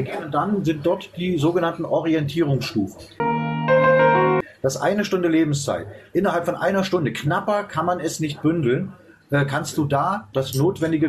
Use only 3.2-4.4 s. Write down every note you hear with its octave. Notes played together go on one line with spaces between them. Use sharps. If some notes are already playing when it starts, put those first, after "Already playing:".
Already playing: D#3 A#3 C#4 A#4
C5
C5
A#4
F#4